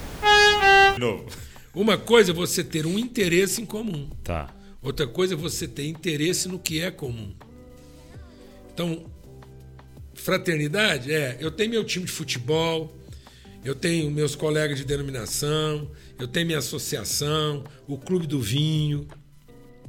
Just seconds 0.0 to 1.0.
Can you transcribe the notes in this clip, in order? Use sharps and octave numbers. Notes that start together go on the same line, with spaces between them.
G#4
G4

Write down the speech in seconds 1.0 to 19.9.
novo. Uma coisa é você ter um interesse em comum. Tá. Outra coisa é você ter interesse no que é comum. Então, fraternidade é, eu tenho meu time de futebol, eu tenho meus colegas de denominação, eu tenho minha associação, o clube do vinho,